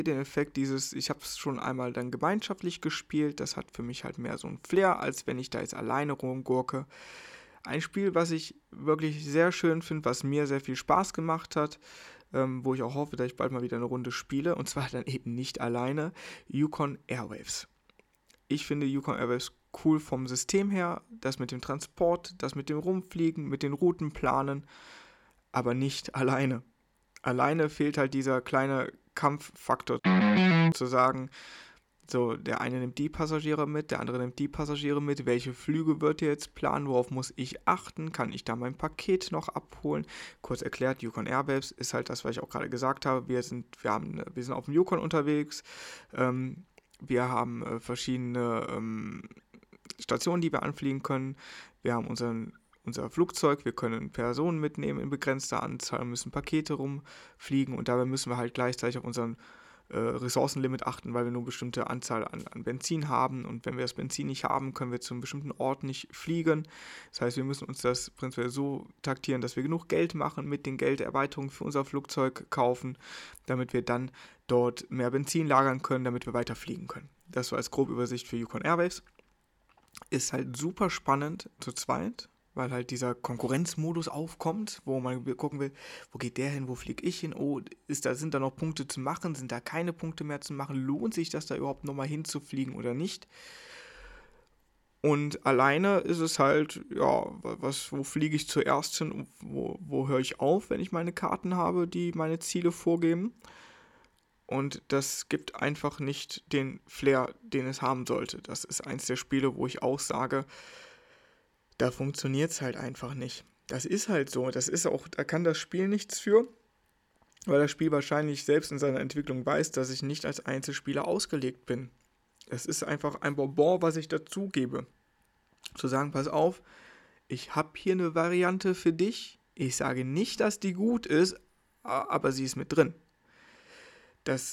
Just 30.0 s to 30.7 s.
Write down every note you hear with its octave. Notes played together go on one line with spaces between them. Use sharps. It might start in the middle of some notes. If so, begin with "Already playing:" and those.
F#2
G#2
F#3
E3